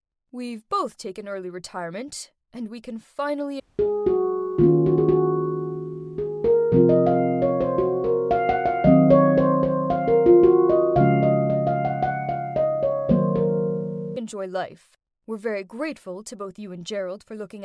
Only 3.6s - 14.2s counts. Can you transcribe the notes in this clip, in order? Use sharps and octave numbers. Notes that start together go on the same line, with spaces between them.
G#4
F#4
D#3 A#3 C#4 F4
F#4
G#4
F#4
G#4
A#4
C3 F3 C4 F4 A#4
D#5
F5
C#5
C5
F#4
A#4
F5
F#5
F5
D#3 F#3 C4 D#5
C#5
C5
C5
F5
A#4
F4
F#4
D#5
C#3 F3 G#3 C#4 F5
D#5
D#5
F5
F#5
F#5
F5
D#5
C#5
D#3 F#3 A#3 C5
A#4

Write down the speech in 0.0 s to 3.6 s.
We've both taken early retirement, and we can finally